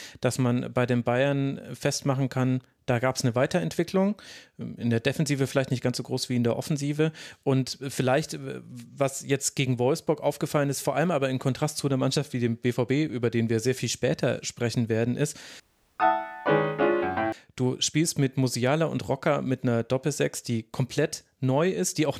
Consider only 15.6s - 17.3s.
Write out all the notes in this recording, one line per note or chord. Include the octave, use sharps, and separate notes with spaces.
E5 F#5 A5 D#6
D#3 G#3 C#4 B4 D5
G#3 C#4 D4 F4
F#2
A2 G5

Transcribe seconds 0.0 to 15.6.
dass man bei den Bayern festmachen kann, da gab es eine Weiterentwicklung, in der Defensive vielleicht nicht ganz so groß wie in der Offensive. Und vielleicht, was jetzt gegen Wolfsburg aufgefallen ist, vor allem aber in Kontrast zu einer Mannschaft wie dem BVB, über den wir sehr viel später sprechen werden, ist,